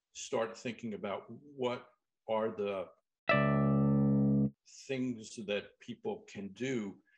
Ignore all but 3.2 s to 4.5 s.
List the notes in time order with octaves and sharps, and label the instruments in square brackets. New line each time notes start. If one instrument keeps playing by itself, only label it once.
[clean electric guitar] C#2 D5 E5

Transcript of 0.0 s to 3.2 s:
start thinking about what are the